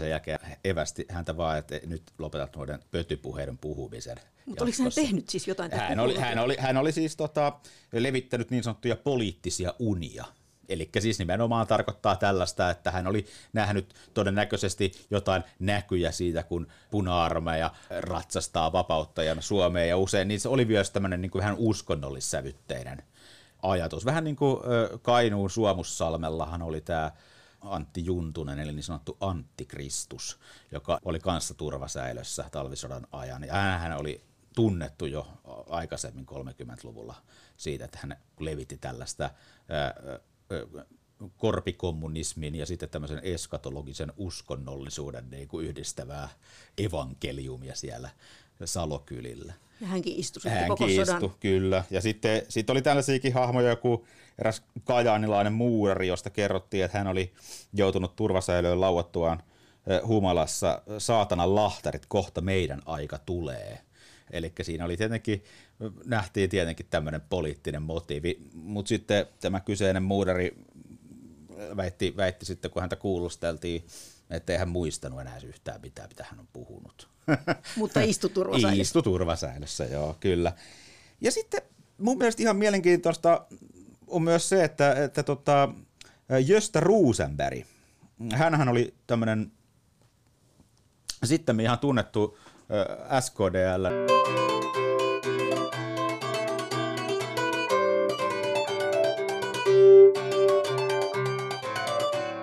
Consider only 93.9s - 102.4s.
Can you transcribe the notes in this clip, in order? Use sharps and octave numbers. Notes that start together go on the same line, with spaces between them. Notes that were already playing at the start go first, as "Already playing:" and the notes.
Already playing: B2 G3
C5
B2 G3 C4 E4 C5
B4
A4
C5
B2 G3 C4 E4 C5
B4
B2 G3 C4 E4 B4
C5
E5
D5
B2 A3 E4 G5
C5
A4
B2 A3 E4 G4
A4
G4
F#4
B2 A3 E4 G4
F#4
G4
B2 A3 E4 A4
B4
B4
A2 G3 D4 C5
D5
A2 G3 D4 C5
B4
B4
A5
A2 G3 D4 G5
F#5
E5
G5
A2 G3
G5
B4
B4
C3 G3 D4 G4
C3 G3 D4 F#4
G4
F#4
C3 G3 D4 D5
A5
G5
G5
C3 G3
G5
G5
G5
A2 F#3 A3 C4
F#5
D5
D5
A2 F#3 A3 C4 F#4